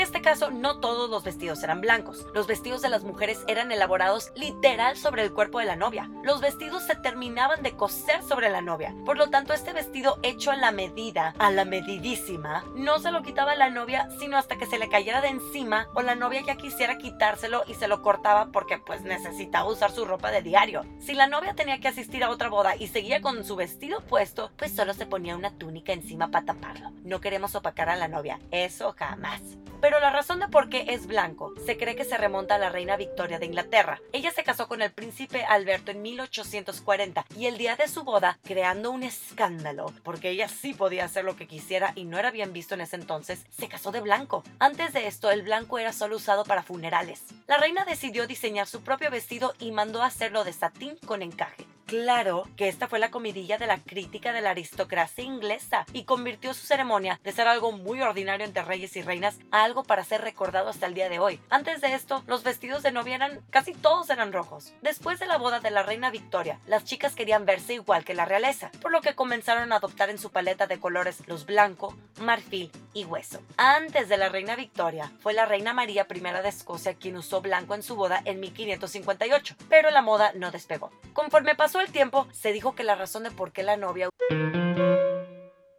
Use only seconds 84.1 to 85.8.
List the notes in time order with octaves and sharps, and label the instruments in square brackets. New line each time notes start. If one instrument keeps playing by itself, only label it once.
[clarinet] B4
[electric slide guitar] D#3 [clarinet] A#4
[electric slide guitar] F3
[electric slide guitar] F3 [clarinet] C#5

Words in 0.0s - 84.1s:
este caso, no todos los vestidos eran blancos. Los vestidos de las mujeres eran elaborados literal sobre el cuerpo de la novia. Los vestidos se terminaban de coser sobre la novia. Por lo tanto, este vestido hecho a la medida, a la medidísima, no se lo quitaba la novia sino hasta que se le cayera de encima o la novia ya quisiera quitárselo y se lo cortaba porque pues necesitaba usar su ropa de diario. Si la novia tenía que asistir a otra boda y seguía con su vestido puesto, pues solo se ponía una túnica encima para taparlo. No queremos opacar a la novia, eso jamás. Pero la razón de por qué es blanco se cree que se remonta a la reina Victoria de Inglaterra. Ella se casó con el príncipe Alberto en 1840 y el día de su boda, creando un escándalo, porque ella sí podía hacer lo que quisiera y no era bien visto en ese entonces, se casó de blanco. Antes de esto, el blanco era solo usado para funerales. La reina decidió diseñar su propio vestido y mandó hacerlo de satín con encaje. Claro que esta fue la comidilla de la crítica de la aristocracia inglesa y convirtió su ceremonia de ser algo muy ordinario entre reyes y reinas a algo para ser recordado hasta el día de hoy. Antes de esto, los vestidos de novia eran casi todos eran rojos. Después de la boda de la reina Victoria, las chicas querían verse igual que la realeza, por lo que comenzaron a adoptar en su paleta de colores los blanco, marfil y hueso. Antes de la reina Victoria, fue la reina María I de Escocia quien usó blanco en su boda en 1558, pero la moda no despegó. Conforme pasó el tiempo, se dijo que la razón de por qué la novia